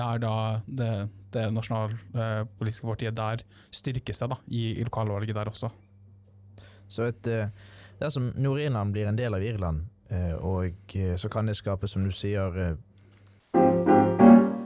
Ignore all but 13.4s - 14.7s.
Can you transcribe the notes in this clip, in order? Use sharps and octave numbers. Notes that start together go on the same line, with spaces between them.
G#2 F3 C4 G4
G#2 F3 C4 G4
A#2 G3 A#3 C#4 G4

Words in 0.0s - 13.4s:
er da det, det nasjonalpolitiske partiet der styrker seg da, i, i lokalvalget der også. Så et, eh, dersom Nord-Irland blir en del av Irland, eh, og så kan det skape, som du sier,